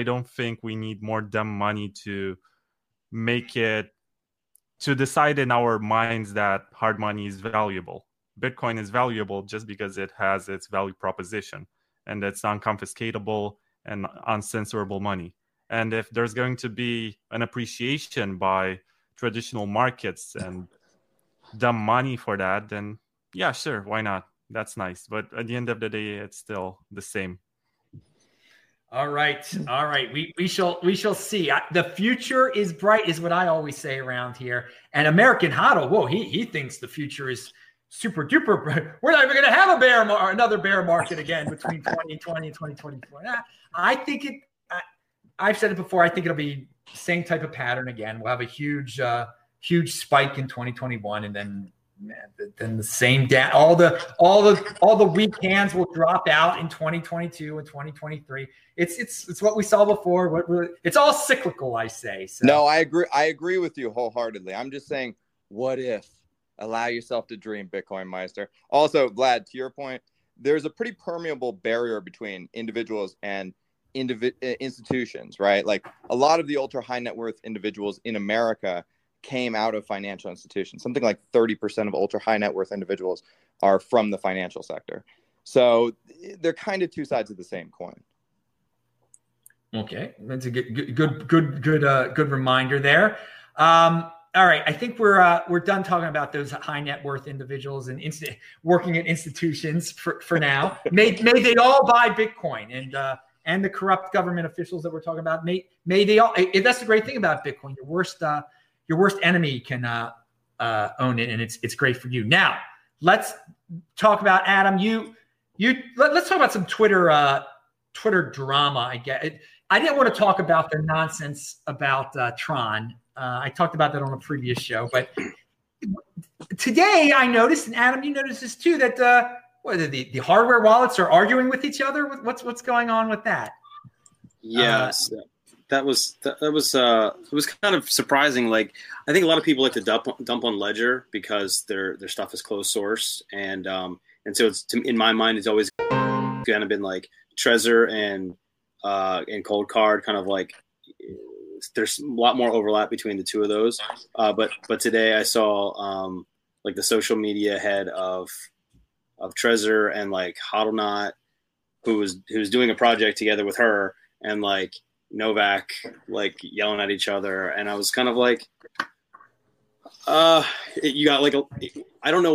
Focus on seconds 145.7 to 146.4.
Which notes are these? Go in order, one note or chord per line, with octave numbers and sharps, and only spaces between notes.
A#4
C3 G#3 C5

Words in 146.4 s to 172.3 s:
kind of been like Trezor and uh and Coldcard kind of like there's a lot more overlap between the two of those. Uh, but but today I saw um like the social media head of of Trezor and like Hodlnaut, who was who was doing a project together with her, and like Novak like yelling at each other, and I was kind of like, uh, you got like a, I don't know